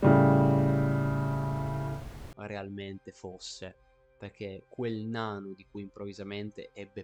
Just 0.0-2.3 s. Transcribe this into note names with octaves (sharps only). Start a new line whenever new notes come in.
A2 C#3 G3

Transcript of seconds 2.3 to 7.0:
realmente fosse, perché quel nano di cui improvvisamente ebbe